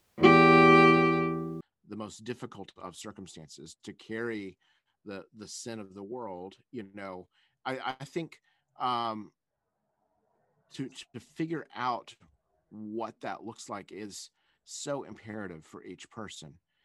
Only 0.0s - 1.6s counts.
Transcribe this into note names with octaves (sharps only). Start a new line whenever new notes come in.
E2 G4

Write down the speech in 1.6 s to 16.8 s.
the most difficult of circumstances to carry the the sin of the world. You know, I, I think um, to to figure out what that looks like is so imperative for each person